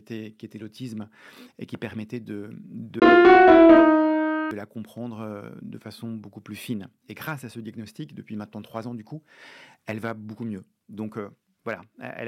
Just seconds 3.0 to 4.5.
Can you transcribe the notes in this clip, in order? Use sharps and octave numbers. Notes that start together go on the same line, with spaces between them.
F4
F#4
E4
D#4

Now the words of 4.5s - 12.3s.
la comprendre euh, de façon beaucoup plus fine. Et grâce à ce diagnostic, depuis maintenant trois ans du coup, elle va beaucoup mieux. Donc euh, voilà, elle